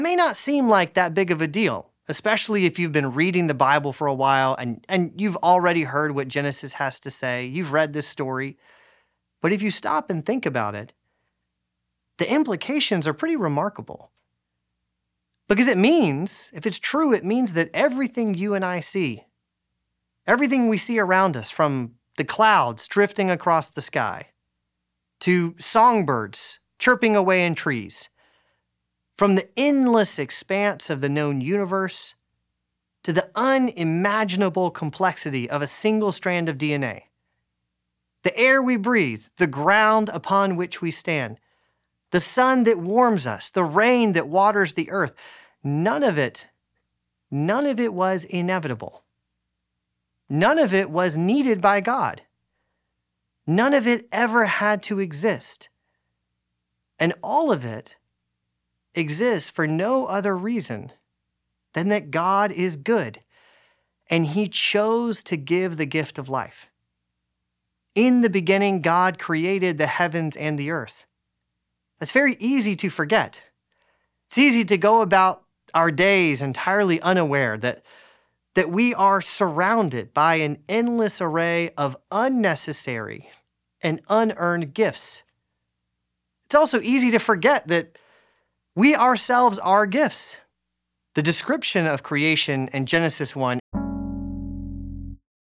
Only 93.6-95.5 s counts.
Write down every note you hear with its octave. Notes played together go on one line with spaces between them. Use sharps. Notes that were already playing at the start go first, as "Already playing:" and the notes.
F1 G3 A3 C#4